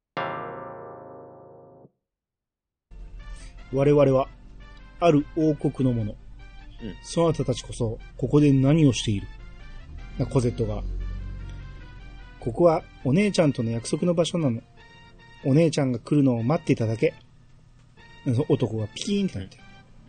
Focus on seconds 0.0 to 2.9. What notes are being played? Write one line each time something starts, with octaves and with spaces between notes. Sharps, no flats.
G#1 D#2 C3 E3 G3 F5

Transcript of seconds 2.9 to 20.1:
我々は、ある王国の者。うんそなたたちこそ、ここで何をしている？なコゼットが。ここは、お姉ちゃんとの約束の場所なの。お姉ちゃんが来るのを待っていただけ。そ男がピキーンってなって。